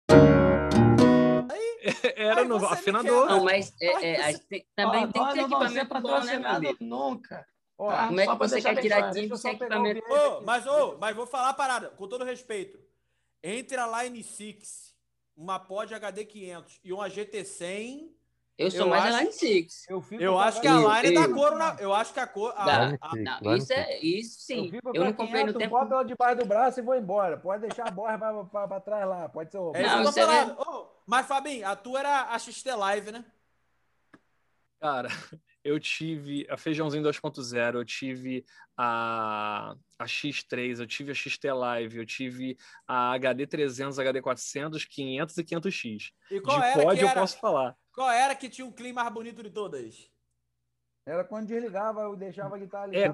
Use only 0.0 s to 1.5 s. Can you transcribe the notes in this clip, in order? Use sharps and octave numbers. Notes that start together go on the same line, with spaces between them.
D2 G#2 F#3 C#4 A#4 D#5
G2 A#2
D#3 B3 D#4 F#4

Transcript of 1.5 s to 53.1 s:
Aí era aí no afinador. Não, mas é, é, tem, também tem que ter equipamento bom, né, meu amigo? Nunca. Oh, tá? Como é que você quer tirar time sem equipamento? Oh, mas, oh, mas vou falar a parada, com todo respeito. Entre a Line 6, uma Pod HD 500 e uma GT 100 Eu sou Eu mais acho- a Line Six. Eu, Eu acho que a Eu- line dá couro na. Eu acho que a cor. a- a- Six, Não, isso é isso sim. Eu Eu não com a comprei no 500, tempo. boto ela debaixo do braço e vou embora. Pode deixar a borra pra, pra, pra trás lá. Pode ser o. É isso Não, você falando. Ô, mas, Fabinho, a tua era a XT Live, né? Cara, eu tive a Feijãozinho 2.0, eu tive a, a X3, eu tive a XT Live, eu tive a HD 300, HD 400, 500 e 500X. E qual De era que eu era, posso falar. Qual era que tinha o clima mais bonito de todas? Era quando desligava, eu deixava a guitarra É, ligada.